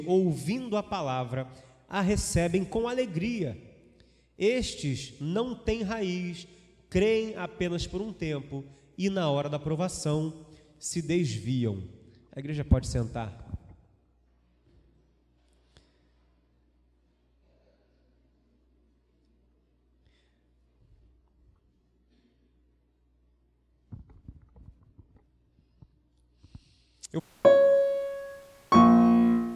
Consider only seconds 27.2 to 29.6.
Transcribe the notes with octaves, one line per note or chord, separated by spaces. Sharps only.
C#5
A#1 C#6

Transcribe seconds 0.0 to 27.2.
ouvindo a palavra, a recebem com alegria. Estes não têm raiz, creem apenas por um tempo e, na hora da provação, se desviam. A igreja pode sentar. Eu